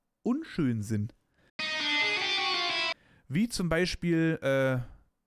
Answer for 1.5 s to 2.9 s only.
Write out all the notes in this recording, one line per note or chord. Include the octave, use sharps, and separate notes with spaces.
D#4
D4
G#4
F#4
G4
F#4
F4
E4